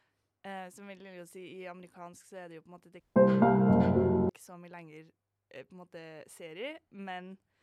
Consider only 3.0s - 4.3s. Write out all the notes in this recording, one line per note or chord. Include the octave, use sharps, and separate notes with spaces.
C2 C5
C2 F5
F#1
F#3